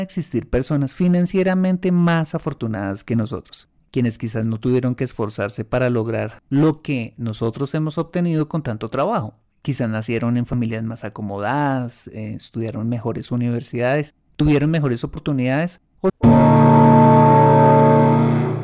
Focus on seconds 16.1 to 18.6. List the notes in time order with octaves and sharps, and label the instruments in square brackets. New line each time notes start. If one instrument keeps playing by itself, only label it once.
[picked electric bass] A#2 D3 A#3 [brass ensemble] C#4 D#4 A4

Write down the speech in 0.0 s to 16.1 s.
existir personas financieramente más afortunadas que nosotros, quienes quizás no tuvieron que esforzarse para lograr lo que nosotros hemos obtenido con tanto trabajo. Quizás nacieron en familias más acomodadas, eh, estudiaron mejores universidades, tuvieron mejores oportunidades o